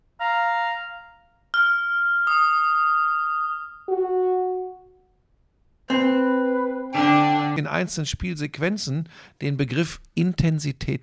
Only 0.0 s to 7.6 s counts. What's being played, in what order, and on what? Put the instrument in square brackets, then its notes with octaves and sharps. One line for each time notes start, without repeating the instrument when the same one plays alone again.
[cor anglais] F5 [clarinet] A#5
[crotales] F6
D#6
[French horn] F#4
[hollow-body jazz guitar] C4 [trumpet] B4
[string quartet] D3 D4 [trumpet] G5